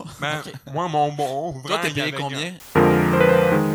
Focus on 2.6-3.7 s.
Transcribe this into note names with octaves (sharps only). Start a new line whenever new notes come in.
F2 D3 F3 G#3 A#4
C5
B4
C5
D#3 G#3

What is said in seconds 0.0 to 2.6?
Ben, moi, mon beau Toi, t'es il payé combien?